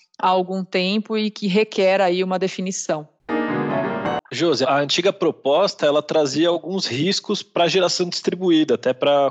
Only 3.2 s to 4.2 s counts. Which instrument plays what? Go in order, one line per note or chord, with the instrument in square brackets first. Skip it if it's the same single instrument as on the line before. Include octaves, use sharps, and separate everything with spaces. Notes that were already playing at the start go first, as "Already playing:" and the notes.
[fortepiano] A#3 D4 D#4 G#4
B2 D3 G#3
C3 A3 C#4 E4 F4
A#2 G3 A#3
A1 F#5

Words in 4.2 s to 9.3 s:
Josi, a antiga proposta ela trazia alguns riscos para a geração distribuída, até para a